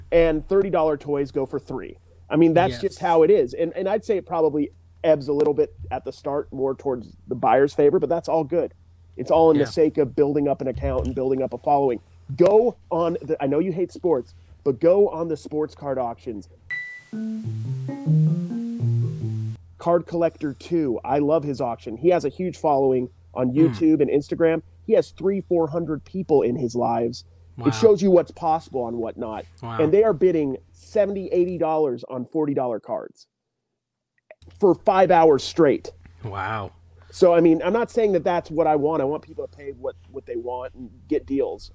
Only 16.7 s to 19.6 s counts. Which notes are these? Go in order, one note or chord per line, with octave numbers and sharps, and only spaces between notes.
B6
A3
A2
C3
C#4
D#3
F3
A#3
A#2
G#1
A2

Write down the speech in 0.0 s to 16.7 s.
and $30 toys go for 3. I mean that's Yes. just how it is. And and I'd say it probably ebbs a little bit at the start more towards the buyer's favor, but that's all good. It's all in Yeah. the sake of building up an account and building up a following. Go on the I know you hate sports, but go on the sports card auctions.